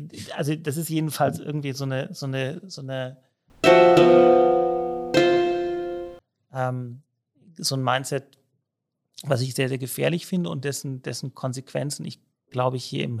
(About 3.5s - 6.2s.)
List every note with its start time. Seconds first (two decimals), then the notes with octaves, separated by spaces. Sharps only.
3.64 F3 F#4 C5 E5
3.97 F3 B3
5.14 F4 C5